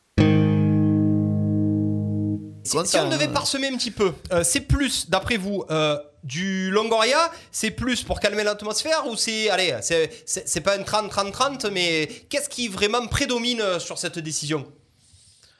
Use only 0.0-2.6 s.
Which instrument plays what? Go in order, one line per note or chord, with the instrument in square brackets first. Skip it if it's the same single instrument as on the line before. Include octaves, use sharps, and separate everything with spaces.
[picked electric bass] G#2 D#3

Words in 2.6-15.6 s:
Si, content. si on devait hein. parsemer un petit peu, euh, c'est plus, d'après vous, euh, du Longoria, c'est plus pour calmer l'atmosphère ou c'est, allez, c'est, c'est, c'est pas un 30-30-30, mais qu'est-ce qui vraiment prédomine euh, sur cette décision?